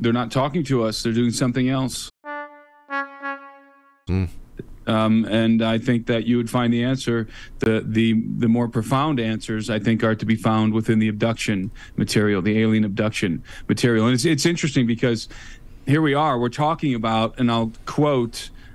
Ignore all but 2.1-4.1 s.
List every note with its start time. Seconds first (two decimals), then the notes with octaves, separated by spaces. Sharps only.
2.26 D4
2.91 C#4
3.23 C#4